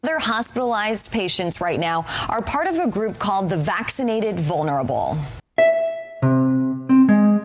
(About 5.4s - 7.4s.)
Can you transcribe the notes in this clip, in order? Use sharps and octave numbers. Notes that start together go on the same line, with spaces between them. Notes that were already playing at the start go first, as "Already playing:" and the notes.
E5
C3
C4
G#3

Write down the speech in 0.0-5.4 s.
Other hospitalized patients right now are part of a group called the vaccinated vulnerable.